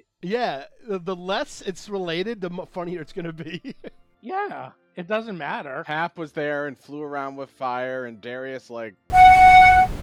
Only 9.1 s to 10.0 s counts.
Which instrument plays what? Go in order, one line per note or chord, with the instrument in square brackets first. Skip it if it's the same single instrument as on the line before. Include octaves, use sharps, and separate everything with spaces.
[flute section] F#5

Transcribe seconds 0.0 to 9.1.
Yeah, the, the less it's related, the funnier it's gonna be. yeah, it doesn't matter. Hap was there and flew around with fire, and Darius like